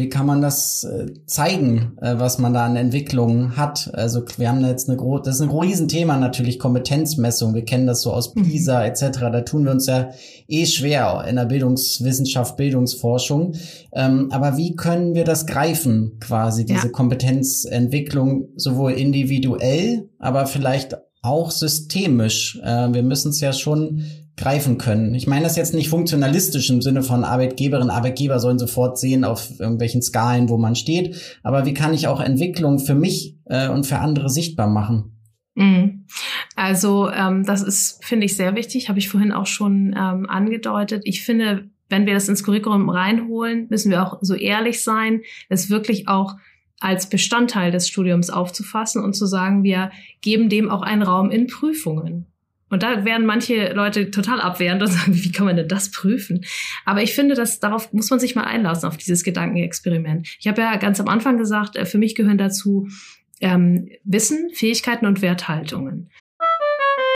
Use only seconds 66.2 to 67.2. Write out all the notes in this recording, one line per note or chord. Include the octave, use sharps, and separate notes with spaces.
E5
D5
C#5
C5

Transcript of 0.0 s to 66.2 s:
Wie kann man das äh, zeigen, äh, was man da an Entwicklungen hat? Also wir haben da jetzt eine große, das ist ein Riesenthema natürlich, Kompetenzmessung. Wir kennen das so aus mhm. PISA etc. Da tun wir uns ja eh schwer in der Bildungswissenschaft, Bildungsforschung. Ähm, aber wie können wir das greifen, quasi, diese ja. Kompetenzentwicklung, sowohl individuell, aber vielleicht auch systemisch. Äh, wir müssen es ja schon greifen können. Ich meine das jetzt nicht funktionalistisch im Sinne von Arbeitgeberinnen, Arbeitgeber sollen sofort sehen auf irgendwelchen Skalen, wo man steht, aber wie kann ich auch Entwicklung für mich äh, und für andere sichtbar machen? Mhm. Also ähm, das ist, finde ich, sehr wichtig, habe ich vorhin auch schon ähm, angedeutet. Ich finde, wenn wir das ins Curriculum reinholen, müssen wir auch so ehrlich sein, es wirklich auch als Bestandteil des Studiums aufzufassen und zu sagen, wir geben dem auch einen Raum in Prüfungen. Und da werden manche Leute total abwehrend und sagen, wie kann man denn das prüfen? Aber ich finde, dass darauf muss man sich mal einlassen, auf dieses Gedankenexperiment. Ich habe ja ganz am Anfang gesagt, äh, für mich gehören dazu ähm, Wissen, Fähigkeiten und Werthaltungen.